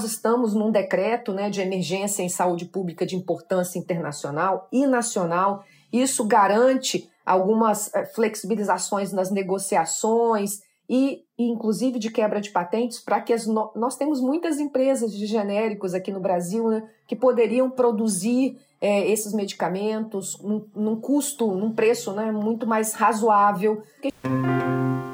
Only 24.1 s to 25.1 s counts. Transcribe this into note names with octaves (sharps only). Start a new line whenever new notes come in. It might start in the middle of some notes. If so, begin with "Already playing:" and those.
C3
F4
G4
C3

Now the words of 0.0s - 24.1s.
estamos num decreto né, de emergência em saúde pública de importância internacional e nacional. Isso garante algumas eh, flexibilizações nas negociações e, inclusive de quebra de patentes, para que as no... nós temos muitas empresas de genéricos aqui no Brasil né, que poderiam produzir é, esses medicamentos num, num, custo, num preço né, muito mais razoável. O que a